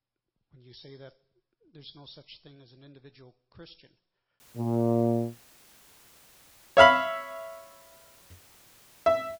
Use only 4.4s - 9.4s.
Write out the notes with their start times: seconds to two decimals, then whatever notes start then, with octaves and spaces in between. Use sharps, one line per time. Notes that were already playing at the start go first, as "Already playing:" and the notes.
4.57 A#2
6.77 C#5 E5 F5 B5
9.06 E5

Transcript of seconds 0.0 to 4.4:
when you say that there's no such thing as an individual Christian.